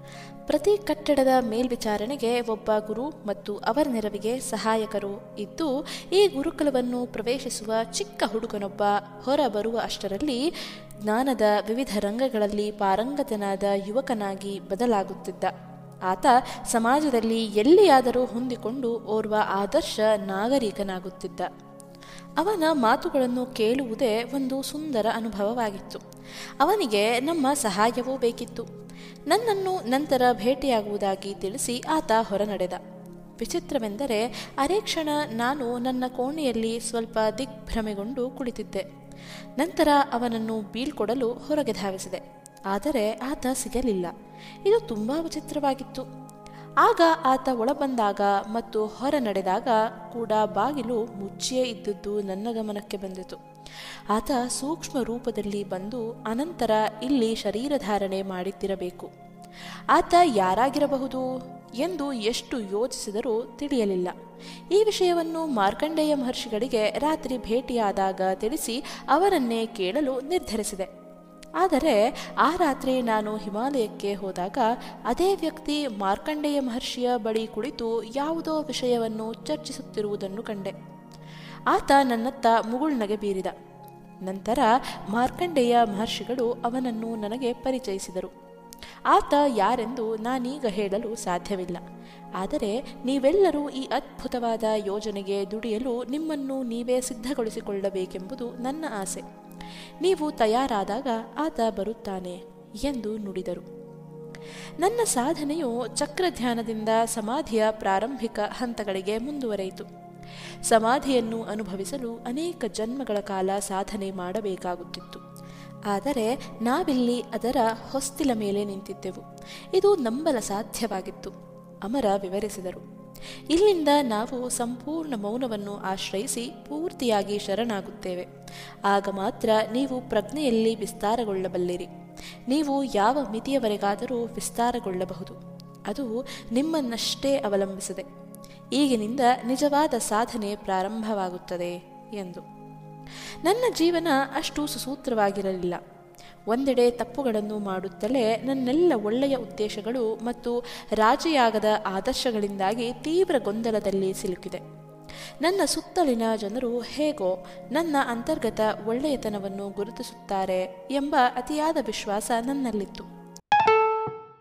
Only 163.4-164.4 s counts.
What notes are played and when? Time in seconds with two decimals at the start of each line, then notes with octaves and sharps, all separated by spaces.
163.52 G#5
163.60 A5
163.67 A4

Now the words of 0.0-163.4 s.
ಪ್ರತಿ ಕಟ್ಟಡದ ಮೇಲ್ವಿಚಾರಣೆಗೆ ಒಬ್ಬ ಗುರು ಮತ್ತು ಅವರ ನೆರವಿಗೆ ಸಹಾಯಕರು ಇದ್ದು, ಈ ಗುರುಕುಲವನ್ನು ಪ್ರವೇಶಿಸುವ ಚಿಕ್ಕ ಹುಡುಗನೊಬ್ಬ ಹೊರಬರುವ ಅಷ್ಟರಲ್ಲಿ ಜ್ಞಾನದ ವಿವಿಧ ರಂಗಗಳಲ್ಲಿ ಪಾರಂಗತನಾದ ಯುವಕನಾಗಿ ಬದಲಾಗುತ್ತಿದ್ದ. ಆತ ಸಮಾಜದಲ್ಲಿ ಎಲ್ಲಿಯಾದರೂ ಹೊಂದಿಕೊಂಡು ಓರ್ವ ಆದರ್ಶ ನಾಗರಿಕನಾಗುತ್ತಿದ್ದ. ಅವನ ಮಾತುಗಳನ್ನು ಕೇಳುವುದೇ ಒಂದು ಸುಂದರ ಅನುಭವವಾಗಿತ್ತು. ಅವನಿಗೆ ನಮ್ಮ ಸಹಾಯವೂ ಬೇಕಿತ್ತು. ನನ್ನನ್ನು ನಂತರ ಭೇಟಿಯಾಗುವುದಾಗಿ ತಿಳಿಸಿ ಆತ ಹೊರ ನಡೆದ ವಿಚಿತ್ರವೆಂದರೆ, ಅರೆ ಕ್ಷಣ ನಾನು ನನ್ನ ಕೋಣೆಯಲ್ಲಿ ಸ್ವಲ್ಪ ದಿಗ್ಭ್ರಮೆಗೊಂಡು ಕುಳಿತಿದ್ದೆ. ನಂತರ ಅವನನ್ನು ಬೀಳ್ಕೊಡಲು ಹೊರಗೆ ಧಾವಿಸಿದೆ. ಆದರೆ ಆತ ಸಿಗಲಿಲ್ಲ. ಇದು ತುಂಬ ವಿಚಿತ್ರವಾಗಿತ್ತು. ಆಗ ಆತ ಒಳಬಂದಾಗ ಮತ್ತು ಹೊರ ನಡೆದಾಗ ಕೂಡ ಬಾಗಿಲು ಮುಚ್ಚಿಯೇ ಇದ್ದದ್ದು ನನ್ನ ಗಮನಕ್ಕೆ ಬಂದಿತು. ಆತ ಸೂಕ್ಷ್ಮ ರೂಪದಲ್ಲಿ ಬಂದು ಅನಂತರ ಇಲ್ಲಿ ಶರೀರಧಾರಣೆ ಮಾಡಿದ್ದಿರಬೇಕು ಆತ ಯಾರಾಗಿರಬಹುದು ಎಂದು ಎಷ್ಟು ಯೋಚಿಸಿದರೂ ತಿಳಿಯಲಿಲ್ಲ. ಈ ವಿಷಯವನ್ನು ಮಾರ್ಕಂಡೇಯ ಮಹರ್ಷಿಗಳಿಗೆ ರಾತ್ರಿ ಭೇಟಿಯಾದಾಗ ತಿಳಿಸಿ ಅವರನ್ನೇ ಕೇಳಲು ನಿರ್ಧರಿಸಿದೆ. ಆದರೆ ಆ ರಾತ್ರಿ ನಾನು ಹಿಮಾಲಯಕ್ಕೆ ಹೋದಾಗ ಅದೇ ವ್ಯಕ್ತಿ ಮಾರ್ಕಂಡೇಯ ಮಹರ್ಷಿಯ ಬಳಿ ಕುಳಿತು ಯಾವುದೋ ವಿಷಯವನ್ನು ಚರ್ಚಿಸುತ್ತಿರುವುದನ್ನು ಕಂಡೆ. ಆತ ನನ್ನತ್ತ ಮುಗುಳ್ನಗೆ ಬೀರಿದ. ನಂತರ ಮಾರ್ಕಂಡೇಯ ಮಹರ್ಷಿಗಳು ಅವನನ್ನು ನನಗೆ ಪರಿಚಯಿಸಿದರು. ಆತ ಯಾರೆಂದು ನಾನೀಗ ಹೇಳಲು ಸಾಧ್ಯವಿಲ್ಲ. ಆದರೆ ನೀವೆಲ್ಲರೂ ಈ ಅದ್ಭುತವಾದ ಯೋಜನೆಗೆ ದುಡಿಯಲು ನಿಮ್ಮನ್ನು ನೀವೇ ಸಿದ್ಧಗೊಳಿಸಿಕೊಳ್ಳಬೇಕೆಂಬುದು ನನ್ನ ಆಸೆ. ನೀವು ತಯಾರಾದಾಗ ಆತ ಬರುತ್ತಾನೆ ಎಂದು ನುಡಿದರು. ನನ್ನ ಸಾಧನೆಯು ಚಕ್ರಧ್ಯಾನದಿಂದ ಸಮಾಧಿಯ ಪ್ರಾರಂಭಿಕ ಹಂತಗಳಿಗೆ ಮುಂದುವರೆಯಿತು. ಸಮಾಧಿಯನ್ನು ಅನುಭವಿಸಲು ಅನೇಕ ಜನ್ಮಗಳ ಕಾಲ ಸಾಧನೆ ಮಾಡಬೇಕಾಗುತ್ತಿತ್ತು. ಆದರೆ ನಾವಿಲ್ಲಿ ಅದರ ಹೊಸ್ತಿಲ ಮೇಲೆ ನಿಂತಿದ್ದೆವು. ಇದು ನಂಬಲ ಸಾಧ್ಯವಾಗಿತ್ತು, ಅಮರ ವಿವರಿಸಿದರು. ಇಲ್ಲಿಂದ ನಾವು ಸಂಪೂರ್ಣ ಮೌನವನ್ನು ಆಶ್ರಯಿಸಿ ಪೂರ್ತಿಯಾಗಿ ಶರಣಾಗುತ್ತೇವೆ. ಆಗ ಮಾತ್ರ ನೀವು ಪ್ರಜ್ಞೆಯಲ್ಲಿ ವಿಸ್ತಾರಗೊಳ್ಳಬಲ್ಲಿರಿ. ನೀವು ಯಾವ ಮಿತಿಯವರೆಗಾದರೂ ವಿಸ್ತಾರಗೊಳ್ಳಬಹುದು. ಅದು ನಿಮ್ಮನ್ನಷ್ಟೇ ಅವಲಂಬಿಸಿದೆ. ಈಗಿನಿಂದ ನಿಜವಾದ ಸಾಧನೆ ಪ್ರಾರಂಭವಾಗುತ್ತದೆ ಎಂದು. ನನ್ನ ಜೀವನ ಅಷ್ಟು ಸುಸೂತ್ರವಾಗಿರಲಿಲ್ಲ. ಒಂದೆಡೆ ತಪ್ಪುಗಳನ್ನು ಮಾಡುತ್ತಲೇ ನನ್ನೆಲ್ಲ ಒಳ್ಳೆಯ ಉದ್ದೇಶಗಳು ಮತ್ತು ರಾಜಿಯಾಗದ ಆದರ್ಶಗಳಿಂದಾಗಿ ತೀವ್ರ ಗೊಂದಲದಲ್ಲಿ ಸಿಲುಕಿದೆ. ನನ್ನ ಸುತ್ತಲಿನ ಜನರು ಹೇಗೋ ನನ್ನ ಅಂತರ್ಗತ ಒಳ್ಳೆಯತನವನ್ನು ಗುರುತಿಸುತ್ತಾರೆ ಎಂಬ ಅತಿಯಾದ ವಿಶ್ವಾಸ ನನ್ನಲ್ಲಿತ್ತು.